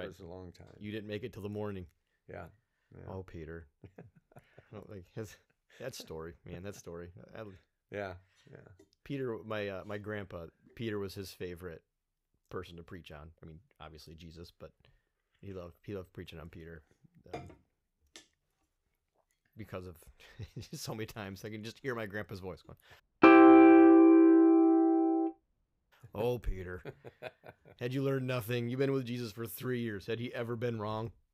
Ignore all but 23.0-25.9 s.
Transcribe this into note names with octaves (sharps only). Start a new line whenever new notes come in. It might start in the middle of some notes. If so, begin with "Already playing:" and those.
E4 G4 C5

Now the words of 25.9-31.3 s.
"Oh, Peter, had you learned nothing? You've been with Jesus for three years. Had he ever been wrong?